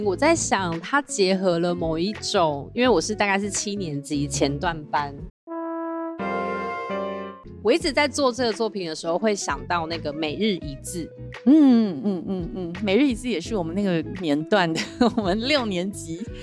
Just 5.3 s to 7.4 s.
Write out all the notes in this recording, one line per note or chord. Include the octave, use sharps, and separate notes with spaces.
E4
C2 F2 A#2 G3 C5 F5
F#2 G3 D5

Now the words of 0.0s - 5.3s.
我在想，它结合了某一种，因为我是大概是七年级前段班，